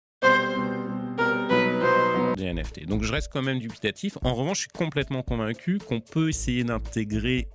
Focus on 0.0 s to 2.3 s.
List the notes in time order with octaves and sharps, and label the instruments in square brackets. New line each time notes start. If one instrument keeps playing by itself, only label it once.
[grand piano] B2 G3 C4 [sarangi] C5
[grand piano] B2 G3 C4
B2 G3 C4
[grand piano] B2 G3 C4 [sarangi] A#4
[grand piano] B2 F#3 B3 D#4 [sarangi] B4
[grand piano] B2 F#3 B3 D#4 [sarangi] C5
[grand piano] B2 F#3 B3 D#4